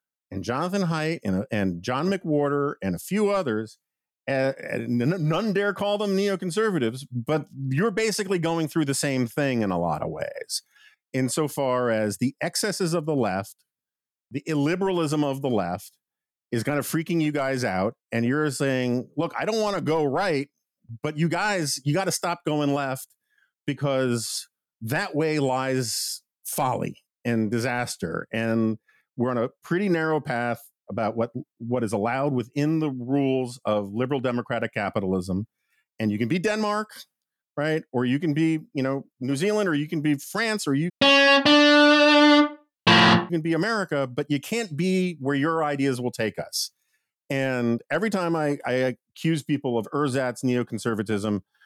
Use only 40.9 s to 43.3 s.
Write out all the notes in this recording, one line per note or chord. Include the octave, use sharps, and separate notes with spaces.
C#4
D4
A2 F3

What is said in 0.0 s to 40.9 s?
and Jonathan Haidt and, and John McWhorter and a few others. Uh, none dare call them neoconservatives, but you're basically going through the same thing in a lot of ways, insofar as the excesses of the left, the illiberalism of the left is kind of freaking you guys out. And you're saying, look, I don't want to go right, but you guys, you got to stop going left because that way lies folly and disaster. And we're on a pretty narrow path about what what is allowed within the rules of liberal democratic capitalism. And you can be Denmark, right? Or you can be, you know, New Zealand, or you can be France, or you